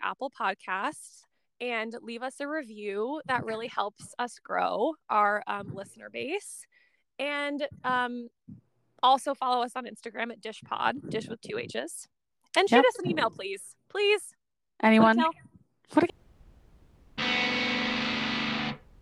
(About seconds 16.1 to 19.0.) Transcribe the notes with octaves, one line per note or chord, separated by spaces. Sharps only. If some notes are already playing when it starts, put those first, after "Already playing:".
D2 B3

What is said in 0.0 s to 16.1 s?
Apple Podcasts and leave us a review. That really helps us grow our um, listener base. And um, also follow us on Instagram at DishPod, dish with two H's. And shoot Yep. us an email, please. Please. Anyone?